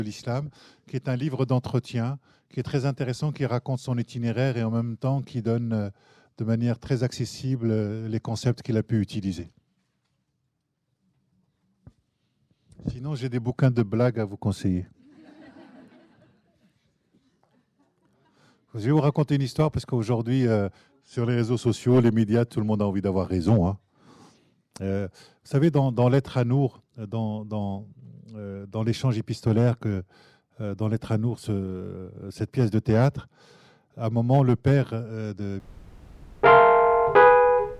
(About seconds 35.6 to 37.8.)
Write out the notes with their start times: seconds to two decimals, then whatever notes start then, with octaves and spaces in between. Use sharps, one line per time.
36.43 G#4 A#4 E5 F5 A5 C6
37.15 G#4 B4